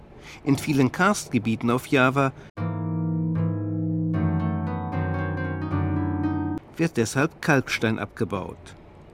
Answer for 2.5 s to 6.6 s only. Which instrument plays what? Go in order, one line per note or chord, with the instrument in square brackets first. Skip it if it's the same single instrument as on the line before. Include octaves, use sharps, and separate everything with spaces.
[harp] G#2 E3 A#3
G#2 E3
F#2 D#3 A3
A3
B3
F#2 D#3 C4
C4 C#4
C4
C#4
D#4
F#2 D3 D4
E4
D#4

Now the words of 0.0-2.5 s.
In vielen Karstgebieten auf Java